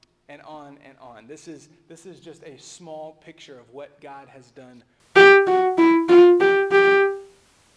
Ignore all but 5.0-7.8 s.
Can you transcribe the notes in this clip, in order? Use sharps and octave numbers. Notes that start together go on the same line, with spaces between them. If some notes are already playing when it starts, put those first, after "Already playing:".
G4
F#4
E4
F4
G4
G4